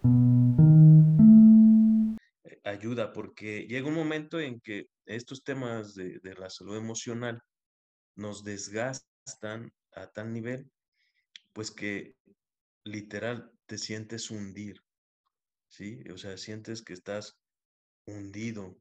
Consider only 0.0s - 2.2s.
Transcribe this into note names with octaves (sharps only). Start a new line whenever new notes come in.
B2
D#3
A3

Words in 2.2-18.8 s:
Eh, ayuda, porque llega un momento en que estos temas de, la salud emocional nos desgastan desgastan a tal nivel, pues que literal te sientes hundir, ¿sí? O sea, sientes que estás hundido,